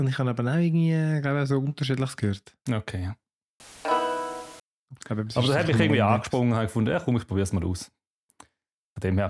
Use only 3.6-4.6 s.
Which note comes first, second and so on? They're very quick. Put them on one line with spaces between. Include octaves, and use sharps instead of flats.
D#3 E4 B3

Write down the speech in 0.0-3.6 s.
und ich habe eben auch irgendwie, glaube so unterschiedliches gehört. Okay, ja.